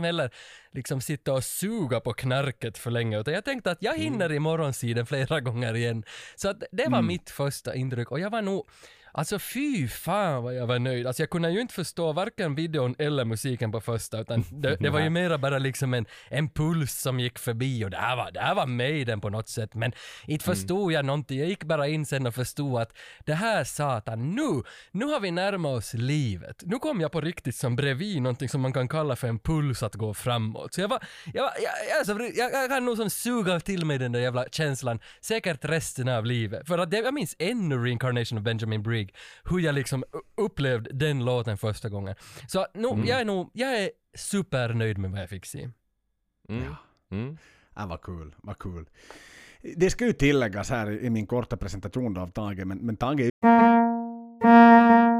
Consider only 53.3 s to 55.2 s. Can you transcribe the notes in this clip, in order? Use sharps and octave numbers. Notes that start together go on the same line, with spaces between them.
A#3
A#3